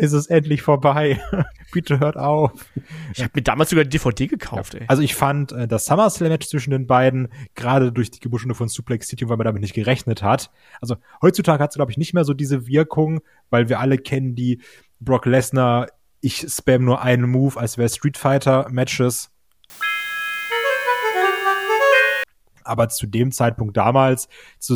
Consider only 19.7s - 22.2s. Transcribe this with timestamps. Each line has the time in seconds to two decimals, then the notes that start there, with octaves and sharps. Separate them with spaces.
19.81 E6 G#6 C7 D#7 G7
20.51 A#4 E6 A6 C#7 F#7
20.64 C#5
20.69 C5
20.86 B4
21.03 A4
21.15 F#4
21.21 G4 G#6 C#7 F7
21.45 G4
21.69 A4
21.80 C#5
21.92 C5 F#6 A#6 D#7 G7